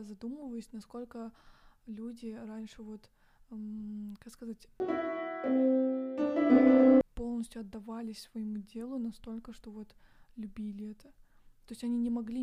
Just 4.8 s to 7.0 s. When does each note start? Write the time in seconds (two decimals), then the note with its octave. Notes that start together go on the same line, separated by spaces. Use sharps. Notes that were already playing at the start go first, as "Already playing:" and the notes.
Already playing: F#4
4.88 E4
5.44 C4
6.18 D4
6.36 E4
6.50 B3
6.55 C4
6.67 D4
6.79 C4